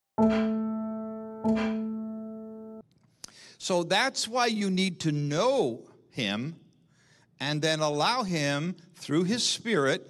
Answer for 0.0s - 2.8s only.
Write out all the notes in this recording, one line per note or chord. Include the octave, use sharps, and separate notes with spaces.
A3
A3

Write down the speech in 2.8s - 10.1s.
So that's why you need to know Him and then allow Him through His Spirit